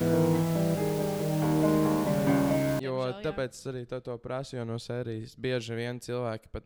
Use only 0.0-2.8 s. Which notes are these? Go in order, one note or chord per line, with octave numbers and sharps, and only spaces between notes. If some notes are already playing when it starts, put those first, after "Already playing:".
Already playing: G#2 E3 B3
D#3
E4
G3
D#3 G#4
G3
D#3 G3
D#2
G#3
D#2
C#3 G3
C#2
D#4